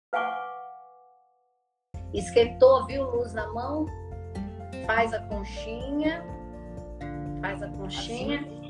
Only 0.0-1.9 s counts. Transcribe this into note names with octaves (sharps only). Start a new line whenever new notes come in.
B4 F5 F#5 G#5 C#6 D6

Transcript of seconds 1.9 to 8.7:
Esquentou, viu luz na mão? Faz a conchinha, faz a conchinha